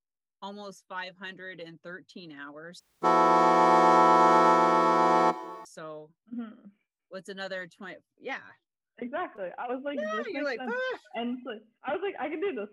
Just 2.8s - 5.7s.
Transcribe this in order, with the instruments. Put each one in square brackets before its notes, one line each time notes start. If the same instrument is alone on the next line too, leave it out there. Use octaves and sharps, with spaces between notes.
[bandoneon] F3 B3 E4 F#4 A4